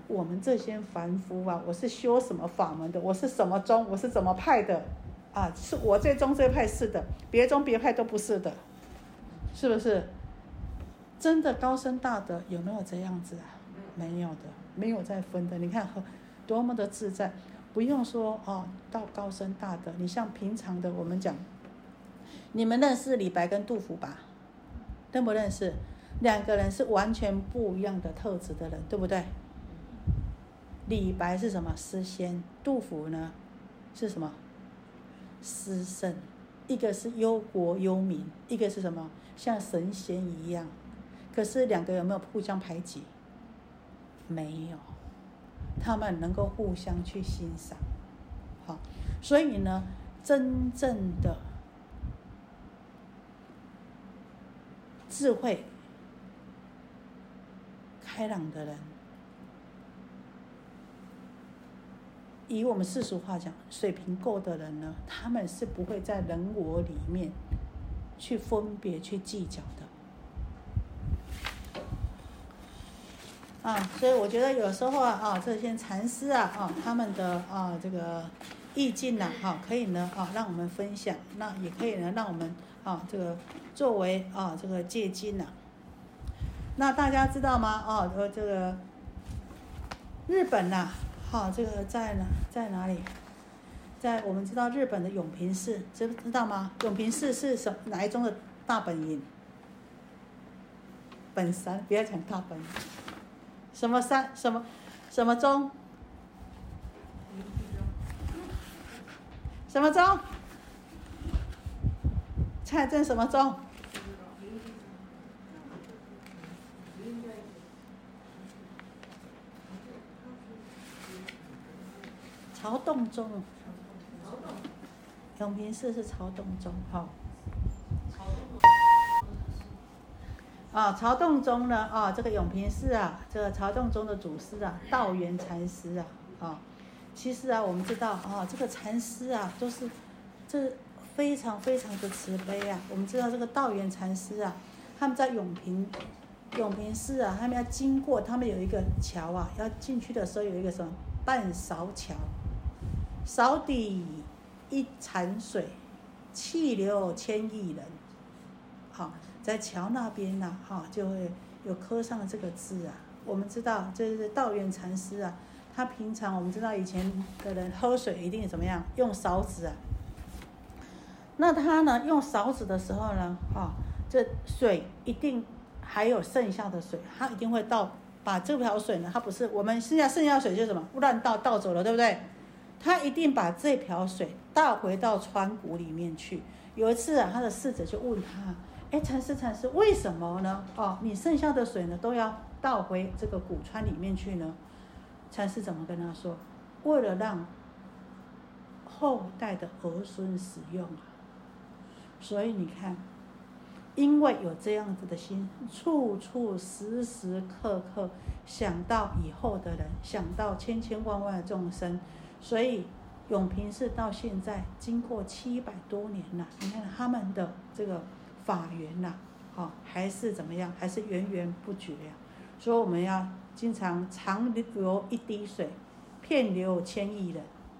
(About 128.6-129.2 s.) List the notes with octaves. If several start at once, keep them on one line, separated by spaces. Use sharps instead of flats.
A#5